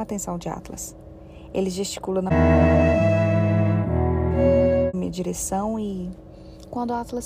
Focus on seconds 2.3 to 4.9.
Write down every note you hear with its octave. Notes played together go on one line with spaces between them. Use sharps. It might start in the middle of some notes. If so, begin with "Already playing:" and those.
Already playing: E2 D#3 E5
G#2 E3
E2 B2
C#5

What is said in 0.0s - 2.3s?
atenção de Atlas. Ele gesticula na